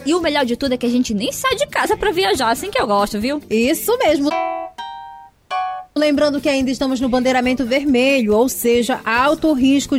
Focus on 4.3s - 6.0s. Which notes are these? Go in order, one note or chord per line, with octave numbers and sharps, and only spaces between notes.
E4 F#4 G5
G5 A#5
D5 F#5 G#5 C#6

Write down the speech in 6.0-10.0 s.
Lembrando que ainda estamos no bandeiramento vermelho, ou seja, alto risco